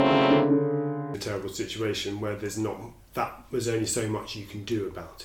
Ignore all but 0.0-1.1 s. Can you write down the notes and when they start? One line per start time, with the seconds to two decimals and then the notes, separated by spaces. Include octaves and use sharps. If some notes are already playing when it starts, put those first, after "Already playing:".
Already playing: A#2 C#3 F#3 A3 C4 E4
0.11 C#3
0.30 D3
0.50 D3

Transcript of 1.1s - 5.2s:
a terrible situation where there's not that was only so much you can do about